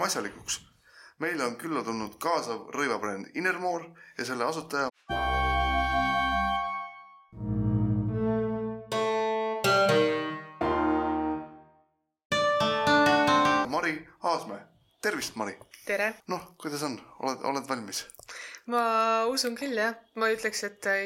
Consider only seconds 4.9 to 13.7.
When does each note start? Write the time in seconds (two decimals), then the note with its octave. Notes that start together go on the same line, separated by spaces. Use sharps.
5.09 C2 F5 G5 C#6
7.35 A#1 G#2
8.11 A3
8.92 A3
9.64 G3
9.89 D#3
10.61 D#2 D#3 D#4 F4 C6
12.32 D5
12.60 A3
12.87 D4
13.06 F#4
13.27 C4
13.45 G4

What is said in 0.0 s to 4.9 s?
asjalikuks. meile on külla tulnud kaasav rõivabränd Innermore ja selle asutaja